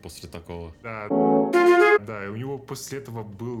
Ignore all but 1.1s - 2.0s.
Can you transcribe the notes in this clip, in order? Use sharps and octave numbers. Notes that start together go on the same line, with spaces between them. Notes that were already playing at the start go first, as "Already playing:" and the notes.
Already playing: E2 C#3 F#3 A3 C#4
F4
F4
G#4